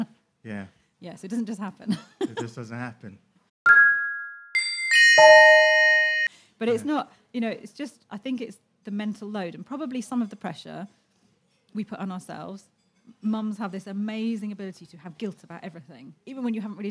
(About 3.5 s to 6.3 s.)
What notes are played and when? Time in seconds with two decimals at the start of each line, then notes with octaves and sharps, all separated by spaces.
3.66 F6 G#6
4.55 C7
4.91 A#6 D#7 F#7
5.18 D#5 A5